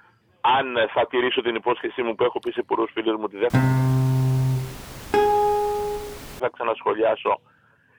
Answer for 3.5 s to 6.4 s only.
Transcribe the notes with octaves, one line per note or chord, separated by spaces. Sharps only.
C3
G#4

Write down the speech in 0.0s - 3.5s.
αν θα τηρήσω την υπόσχεσή μου που έχω πει σε πολλούς φίλους μου ότι δεν